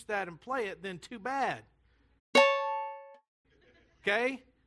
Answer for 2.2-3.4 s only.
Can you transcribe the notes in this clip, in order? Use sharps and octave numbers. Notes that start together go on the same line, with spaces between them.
C#5 A5